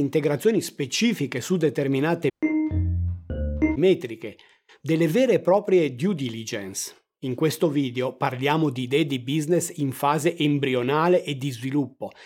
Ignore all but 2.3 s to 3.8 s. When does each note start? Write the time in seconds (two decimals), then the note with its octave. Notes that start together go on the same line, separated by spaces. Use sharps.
2.43 D#4
2.71 F2
3.30 D2
3.62 D#4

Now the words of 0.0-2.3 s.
integrazioni specifiche su determinate